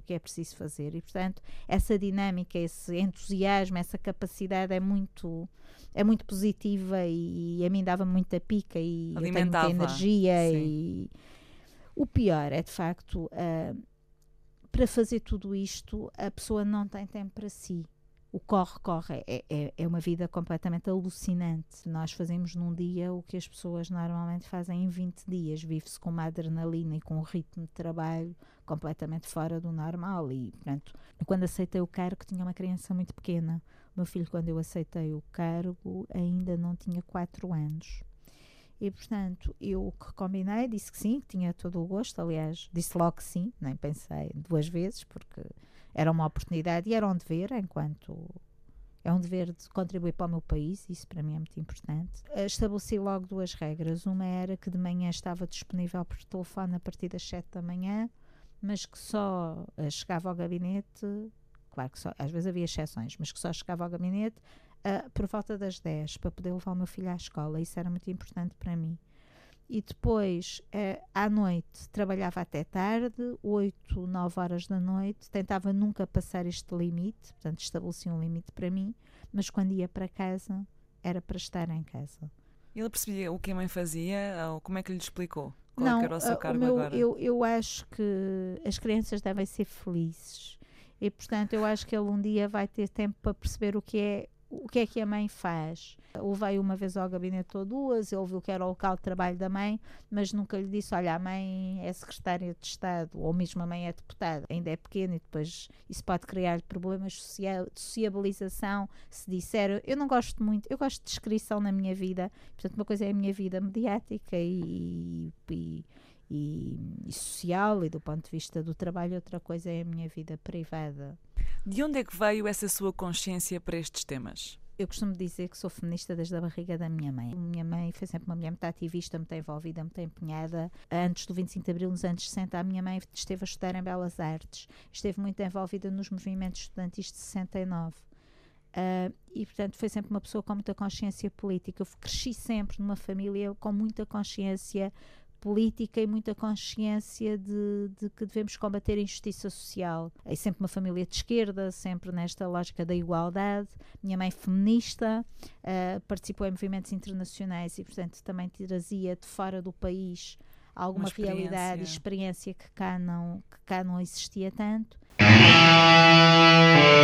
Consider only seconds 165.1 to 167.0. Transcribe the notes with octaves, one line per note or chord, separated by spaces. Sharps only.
G#2
A2
B2
E3
D3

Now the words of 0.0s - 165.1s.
o que é preciso fazer. E, portanto, essa dinâmica, esse entusiasmo, essa capacidade é muito, é muito positiva e, e a mim dava muita pica e Alimentava. eu tenho muita energia. E o pior é, de facto, uh, para fazer tudo isto, a pessoa não tem tempo para si. O corre-corre é, é, é, uma vida completamente alucinante. Nós fazemos num dia o que as pessoas normalmente fazem em 20 dias. Vive-se com uma adrenalina e com um ritmo de trabalho completamente fora do normal. E, portanto, quando aceitei o cargo, tinha uma criança muito pequena. O meu filho, quando eu aceitei o cargo, ainda não tinha 4 anos. E, portanto, eu que combinei, disse que sim, que tinha todo o gosto. Aliás, disse logo que sim, nem pensei duas vezes, porque era uma oportunidade e era um dever, enquanto é um dever de contribuir para o meu país, isso para mim é muito importante. Estabeleci logo duas regras. Uma era que de manhã estava disponível por telefone a partir das 7 da manhã, mas que só eh, chegava ao gabinete, claro que só, às vezes havia exceções, mas que só chegava ao gabinete uh, por volta das 10 para poder levar o meu filho à escola. Isso era muito importante para mim. E depois, uh, à noite, trabalhava até tarde, 8, 9 horas da noite. Tentava nunca passar este limite, portanto, estabelecia um limite para mim, mas quando ia para casa, era para estar em casa. Ele percebia o que a mãe fazia? Ou como é que lhe explicou? Qual não, era o seu cargo o meu, agora? Eu, eu acho que as crianças devem ser felizes. E, portanto, eu acho que ele um dia vai ter tempo para perceber o que é o que é que a mãe faz. Levei uma vez ao gabinete ou duas, ele viu que era o local de trabalho da mãe, mas nunca lhe disse: Olha, a mãe é secretária de Estado, ou mesmo a mãe é deputada, ainda é pequena e depois isso pode criar problemas de sociabilização. Se disser, eu não gosto muito, eu gosto de descrição na minha vida, portanto, uma coisa é a minha vida mediática e, e e, e, social e do ponto de vista do trabalho, outra coisa é a minha vida privada. De onde é que veio essa sua consciência para estes temas? Eu costumo dizer que sou feminista desde a barriga da minha mãe. Minha mãe foi sempre uma mulher muito ativista, muito envolvida, muito empenhada. Antes do 25 de Abril, nos anos 60, a minha mãe esteve a estudar em Belas Artes. Esteve muito envolvida nos movimentos estudantis de 69. Uh, e portanto foi sempre uma pessoa com muita consciência política. Eu cresci sempre numa família com muita consciência política e muita consciência de, de, que devemos combater a injustiça social. É sempre uma família de esquerda, sempre nesta lógica da igualdade. Minha mãe feminista, uh, participou em movimentos internacionais e, portanto, também trazia de fora do país alguma realidade e experiência que cá, não, que cá não existia tanto.